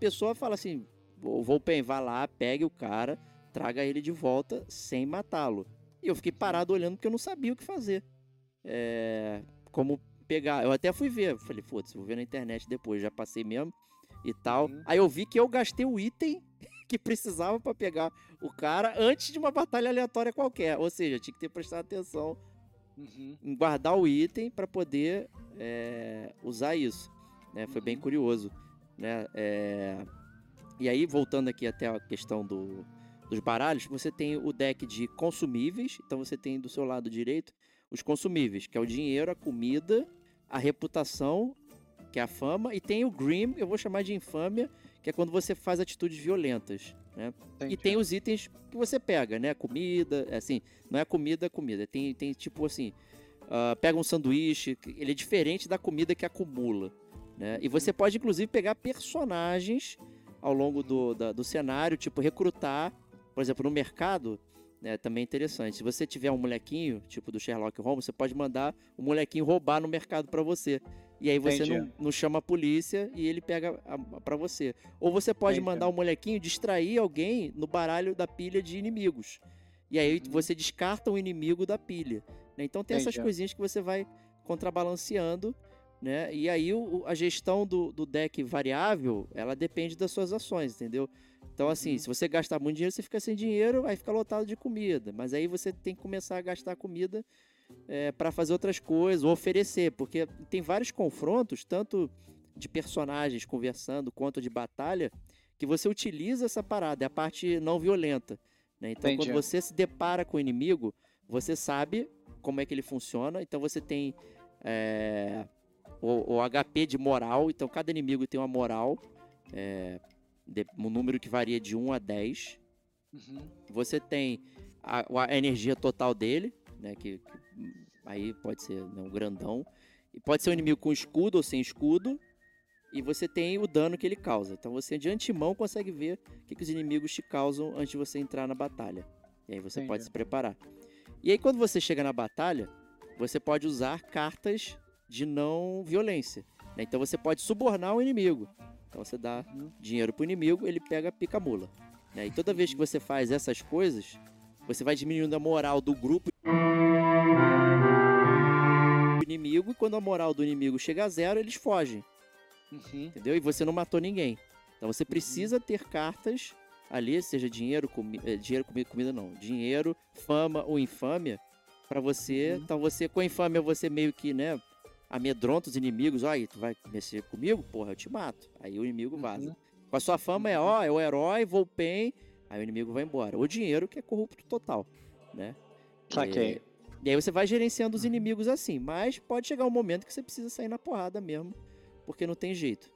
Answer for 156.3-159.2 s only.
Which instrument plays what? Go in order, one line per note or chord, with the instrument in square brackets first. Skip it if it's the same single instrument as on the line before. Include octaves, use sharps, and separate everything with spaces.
[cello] E3 [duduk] E4
[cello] E3
[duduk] E4
[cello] C3 [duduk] F4
[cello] B2 [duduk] G4
[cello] D3 [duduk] F4